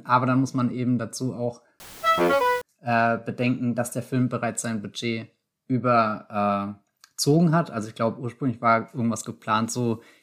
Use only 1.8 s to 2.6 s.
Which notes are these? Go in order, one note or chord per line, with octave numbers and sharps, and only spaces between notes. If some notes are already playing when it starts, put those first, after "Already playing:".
E5
F2
C#4
B4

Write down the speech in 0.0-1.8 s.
Aber dann muss man eben dazu auch